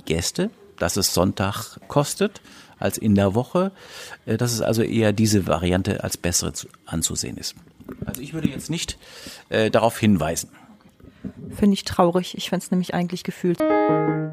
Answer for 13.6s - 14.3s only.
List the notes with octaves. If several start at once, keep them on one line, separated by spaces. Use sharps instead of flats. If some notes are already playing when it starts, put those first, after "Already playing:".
Already playing: D#4
G#4
D#3
D#3